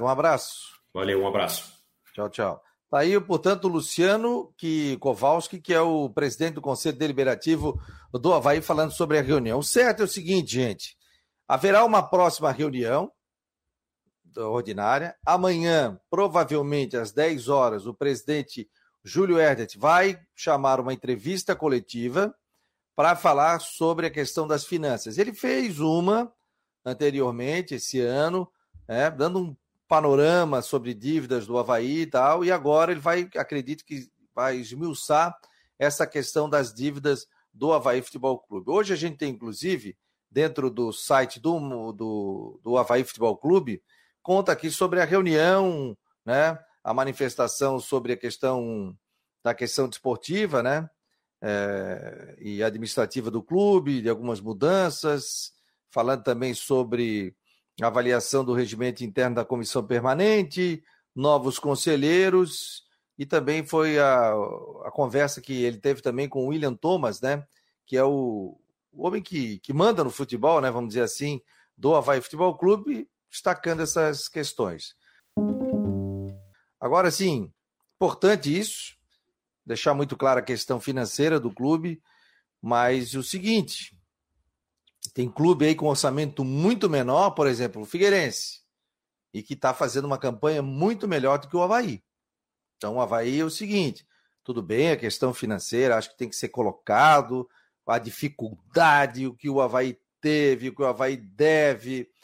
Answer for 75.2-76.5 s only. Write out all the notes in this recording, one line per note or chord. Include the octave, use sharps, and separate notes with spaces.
G#3
C4
C4
G#3
G2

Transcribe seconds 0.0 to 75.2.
Um abraço. Valeu, um abraço. Tchau, tchau. Está aí, portanto, o Luciano que, Kowalski, que é o presidente do Conselho Deliberativo do Havaí, falando sobre a reunião. O certo é o seguinte, gente: haverá uma próxima reunião ordinária. Amanhã, provavelmente às 10 horas, o presidente Júlio Herdet vai chamar uma entrevista coletiva para falar sobre a questão das finanças. Ele fez uma anteriormente, esse ano, é, dando um panorama sobre dívidas do Havaí e tal, e agora ele vai, acredito que vai esmiuçar essa questão das dívidas do Havaí Futebol Clube. Hoje a gente tem, inclusive, dentro do site do, do, do Havaí Futebol Clube, conta aqui sobre a reunião, né, a manifestação sobre a questão da questão desportiva, né, é, e administrativa do clube, de algumas mudanças, falando também sobre avaliação do regimento interno da comissão permanente, novos conselheiros, e também foi a, a conversa que ele teve também com o William Thomas, né? Que é o, o homem que, que manda no futebol, né? Vamos dizer assim, do Havaí Futebol Clube, destacando essas questões.